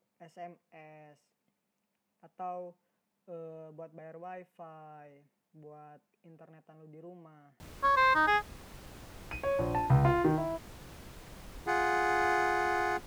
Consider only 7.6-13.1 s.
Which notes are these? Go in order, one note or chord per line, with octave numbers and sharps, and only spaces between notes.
C#5
C5
D#4
G#4
D#7
C#5
A#1
A5
C#2
F4
D#3
E4
F4 G#4 F#5